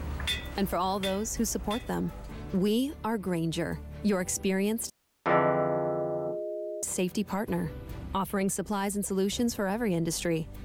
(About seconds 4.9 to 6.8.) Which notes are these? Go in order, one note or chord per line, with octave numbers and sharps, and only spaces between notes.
F2 D3 E3 F4 G#4 D#5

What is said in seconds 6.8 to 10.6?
safety partner, offering supplies and solutions for every industry,